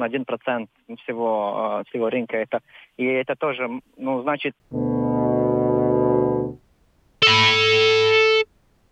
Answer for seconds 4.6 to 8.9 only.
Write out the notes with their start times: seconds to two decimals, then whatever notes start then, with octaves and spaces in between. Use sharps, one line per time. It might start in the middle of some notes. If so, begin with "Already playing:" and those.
4.73 D2 B2
7.22 A4 B5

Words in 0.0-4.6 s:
1% всего, э, всего рынка. Это, и это тоже, ну, значит,